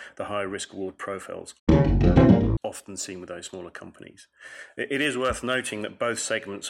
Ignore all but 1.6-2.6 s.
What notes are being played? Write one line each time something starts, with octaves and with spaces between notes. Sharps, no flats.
D#2 C#3
F#1
F#1 F2
D#2 B2 E3 C4
G2 F#3 G3 A#3
A1